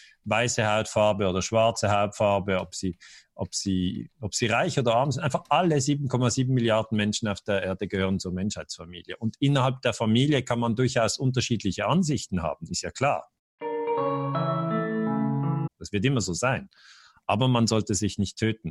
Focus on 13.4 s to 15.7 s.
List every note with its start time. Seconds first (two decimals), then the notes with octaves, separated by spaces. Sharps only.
13.61 D4 A#4
13.87 A#4
13.97 C#3 C#5
14.34 E3 E5
14.71 A3
15.07 C#3
15.43 E3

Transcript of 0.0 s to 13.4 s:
weiße Hautfarbe oder schwarze Hautfarbe, ob sie, ob sie, ob sie reich oder arm sind. Einfach alle 7,7 Milliarden Menschen auf der Erde gehören zur Menschheitsfamilie. Und innerhalb der Familie kann man durchaus unterschiedliche Ansichten haben, ist ja klar.